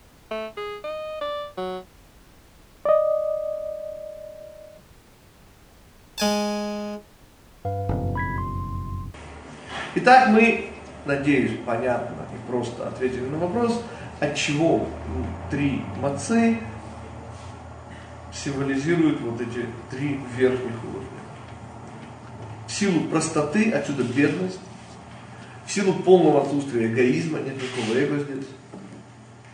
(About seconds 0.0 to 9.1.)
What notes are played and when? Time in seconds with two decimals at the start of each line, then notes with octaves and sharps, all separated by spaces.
0.31 A3
0.57 G#4
0.84 D#5
1.21 D5
1.57 F#3
2.85 D5 D#5
6.18 G#3 G#5 A5
7.65 G2 B4 F5
7.89 F#1 F2 B2
8.15 B5 G#6 B6
8.38 C6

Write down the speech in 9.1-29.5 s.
Итак, мы, надеюсь, понятно и просто ответили на вопрос, от чего три мацы символизируют вот эти три верхних уровня. Силу простоты, отсюда бедность, в силу полного отсутствия эгоизма, нет никакого эго здесь,